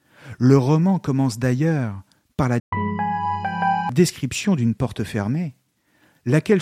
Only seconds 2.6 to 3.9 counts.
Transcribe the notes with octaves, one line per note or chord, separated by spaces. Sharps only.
G2 F3 G#3 B5
G#5
G5
G5